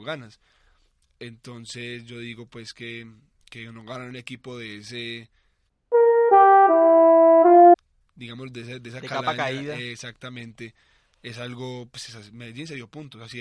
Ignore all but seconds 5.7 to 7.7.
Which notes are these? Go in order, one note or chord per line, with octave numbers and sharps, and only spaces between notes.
A#4
G4
E4
F4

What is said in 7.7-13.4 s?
digamos, de, ese, de esa De capa caída. exactamente, es algo, pues Medellín se dio puntos, así